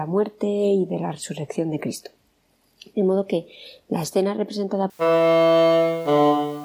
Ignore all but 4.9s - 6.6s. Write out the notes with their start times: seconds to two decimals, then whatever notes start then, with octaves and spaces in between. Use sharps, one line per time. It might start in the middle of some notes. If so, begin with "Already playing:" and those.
5.01 E3
6.06 D3